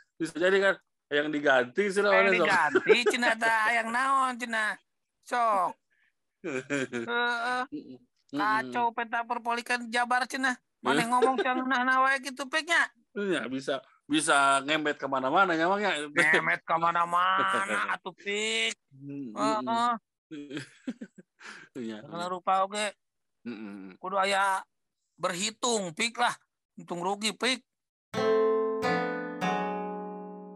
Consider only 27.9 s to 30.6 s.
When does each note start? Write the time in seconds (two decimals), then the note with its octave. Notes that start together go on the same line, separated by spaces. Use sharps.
28.14 A3 C4
28.82 F3 B3 D4
29.41 F#3 G#3 F#4